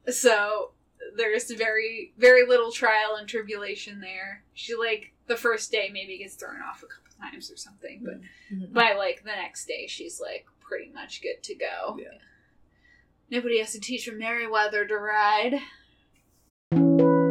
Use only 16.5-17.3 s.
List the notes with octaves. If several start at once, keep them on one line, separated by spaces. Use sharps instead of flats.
E3 C#4
B4